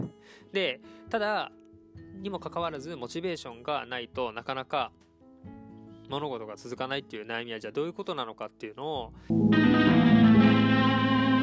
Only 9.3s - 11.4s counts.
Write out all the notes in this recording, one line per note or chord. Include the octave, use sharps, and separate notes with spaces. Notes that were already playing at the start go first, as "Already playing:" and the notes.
Already playing: A2 E3 B3
G#3
D#4
B3 D4
D#4
E3 A#3
A#3
A2
A3
G#3
C4